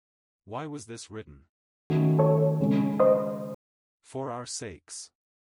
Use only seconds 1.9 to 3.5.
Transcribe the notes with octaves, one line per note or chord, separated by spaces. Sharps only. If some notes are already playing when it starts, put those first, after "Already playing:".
Already playing: D#3 A3 C#4 F#4 A4
A4 C#5
C#3 G#3 C#4
C5 D#5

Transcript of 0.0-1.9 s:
Why was this written?